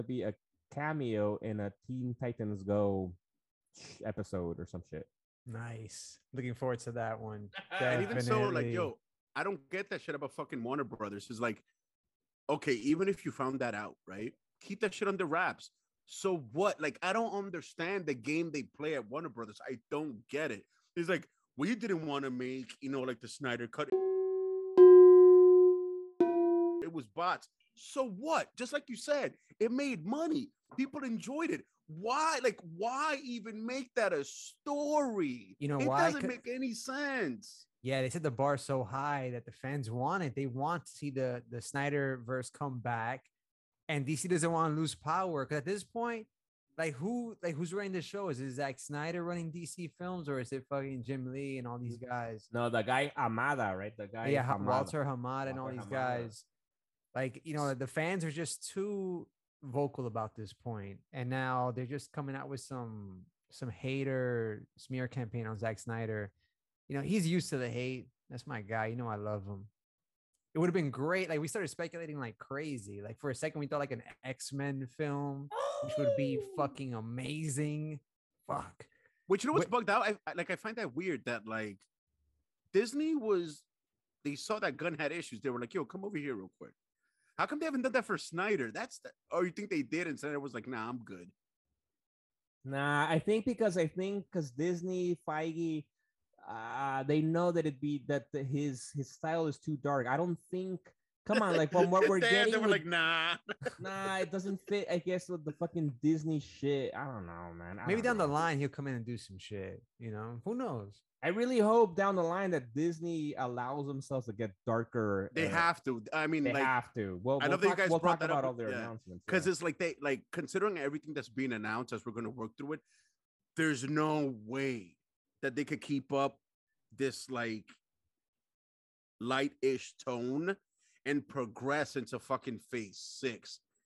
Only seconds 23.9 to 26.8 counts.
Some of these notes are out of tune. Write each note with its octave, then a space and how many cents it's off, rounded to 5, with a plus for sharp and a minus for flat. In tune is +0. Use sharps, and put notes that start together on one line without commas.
F#4 +40
F#4 -30
F4 -30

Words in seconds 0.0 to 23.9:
be a cameo in a Teen Titans Go episode or some shit. Nice. Looking forward to that one. And even so, like, yo, I don't get that shit about fucking Warner Brothers. It's like, okay, even if you found that out, right? Keep that shit under wraps. So what? Like, I don't understand the game they play at Warner Brothers. I don't get it. It's like, we didn't want to make, you know, like the Snyder cut.